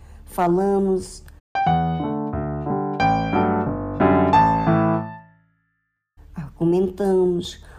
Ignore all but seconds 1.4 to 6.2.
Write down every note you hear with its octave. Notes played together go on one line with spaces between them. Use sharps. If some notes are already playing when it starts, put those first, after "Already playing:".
G5
E2 F#5
D3 A3
D2
D3 G3
A1 G5
G2 F#3 A3
G1
F#2 D3 G3
A1 A5
A2 E3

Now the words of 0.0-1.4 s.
falamos,